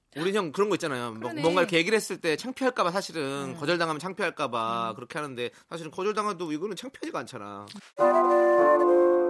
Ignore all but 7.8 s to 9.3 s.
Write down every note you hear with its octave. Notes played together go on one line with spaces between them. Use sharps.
G3 B3 F4 D5
E5
C5
D5
F3 A3 D4
D5
C5